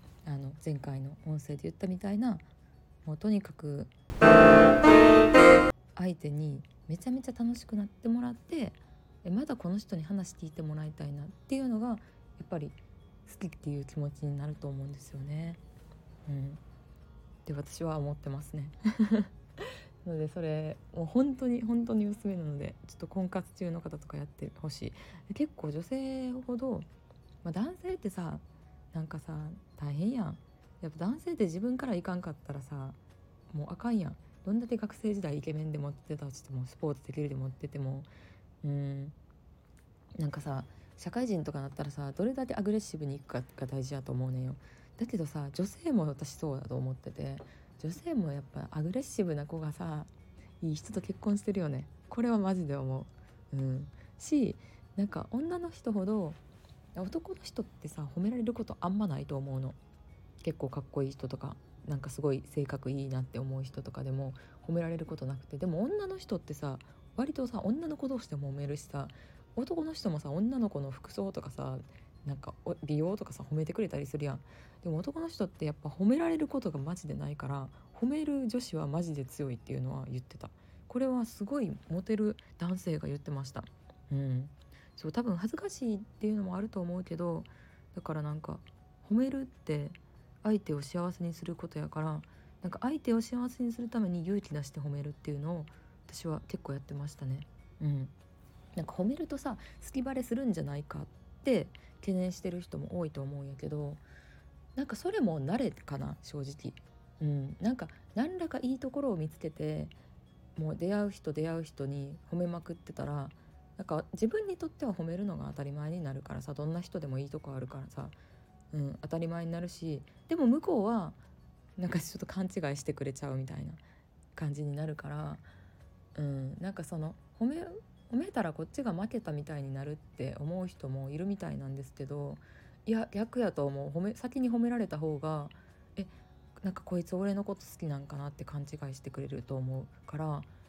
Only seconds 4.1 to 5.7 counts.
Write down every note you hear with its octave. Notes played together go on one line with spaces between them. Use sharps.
G2 C3 D#3 E3 A3
A#2 A3 D#4
F3 A#3 C4 D#4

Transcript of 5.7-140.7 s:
相手にめちゃめちゃ楽しくなってもらってまだこの人に話聞いてもらいたいなっていうのがやっぱり好きっていう気持ちになると思うんですよね。うん、で私は思ってますね。なのでそれもう本当に本当におすすめなのでちょっと婚活中の方とかやってほしい結構女性ほど、まあ、男性ってさなんかさ大変やんやっぱ男性って自分からいかんかったらさもうあかんやんどんだけ学生時代イケメンで持ってたとしてもスポーツできるで持っててもうん。なんかさ社会人とかなったらさどれだけアグレッシブにいくかが大事だと思うねんよ。だけどさ女性も私そうだと思ってて女性もやっぱアグレッシブな子がさいい人と結婚してるよね。これはマジで思う。うん、しなんか女の人ほど男の人ってさ褒められることあんまないと思うの。結構かっこいい人とかなんかすごい性格いいなって思う人とかでも褒められることなくて。でも女の人ってさ割とさ女の子同士でもめるしさ男の人もさ女の子の服装とかさなんか美容とかさ褒めてくれたりするやん。でも男の人ってやっぱ褒められることがマジでないから褒める女子はマジで強いっていうのは言ってた。これはすごいモテる男性が言ってました。うん。そう多分恥ずかしいっていうのもあると思うけどだからなんか褒めるって相手を幸せにすることやからなんか相手を幸せにするために勇気出して褒めるっていうのを私は結構やってましたね。うん。なんか褒めるとさ好きバレするんじゃないかって懸念してる人も多いと思うんやけどなんかそれも慣れかな正直。うん。なんか何らかいいところを見つけてもう出会う人出会う人に褒めまくってたらなんか自分にとっては褒めるのが当たり前になるからさどんな人でもいいとこあるからさ、うん、当たり前になるしでも向こうはなんかちょっと勘違いしてくれちゃうみたいな感じになるから、うん、なんかその褒め褒めたらこっちが負けたみたいになるって思う人もいるみたいなんですけどいや逆やと思う。褒め先に褒められた方がえなんかこいつ俺のこと好きなんかなって勘違いしてくれると思うから